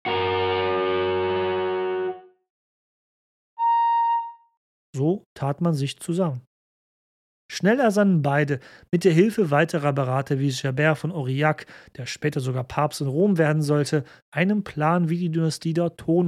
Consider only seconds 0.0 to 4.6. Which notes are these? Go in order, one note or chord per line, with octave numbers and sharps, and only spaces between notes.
F#4 A#4
A#5